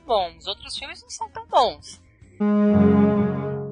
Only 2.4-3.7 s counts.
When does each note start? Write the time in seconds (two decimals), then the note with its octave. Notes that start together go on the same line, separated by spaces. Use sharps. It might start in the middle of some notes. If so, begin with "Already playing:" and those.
Already playing: G#3
2.70 F#2 C#3
3.13 F#2 C#3